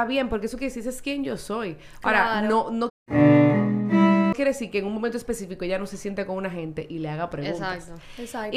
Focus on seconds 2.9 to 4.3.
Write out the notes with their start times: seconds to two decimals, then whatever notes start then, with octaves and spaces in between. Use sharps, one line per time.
3.10 B2 D3
3.54 G#3
3.88 G3 E4